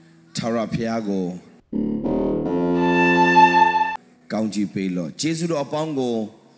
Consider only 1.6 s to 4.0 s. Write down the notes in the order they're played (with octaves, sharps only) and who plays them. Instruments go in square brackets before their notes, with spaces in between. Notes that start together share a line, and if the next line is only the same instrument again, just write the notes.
[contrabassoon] D1
D#1
F2
[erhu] A5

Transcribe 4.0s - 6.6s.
ကောင်းကြီးပေးလို့ဂျေဇုတော်အပေါင်းကို